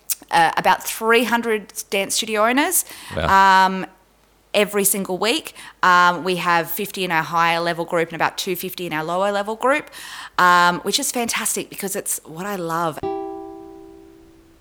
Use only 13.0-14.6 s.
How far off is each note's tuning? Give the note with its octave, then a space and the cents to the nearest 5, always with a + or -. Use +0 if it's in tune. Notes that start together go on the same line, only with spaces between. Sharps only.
E4 +0 G4 -5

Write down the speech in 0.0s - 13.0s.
uh, about 300 dance studio owners. Wow. Um, every single week. Um, we have 50 in our higher level group and about 250 in our lower level group, um, which is fantastic because it's what I love.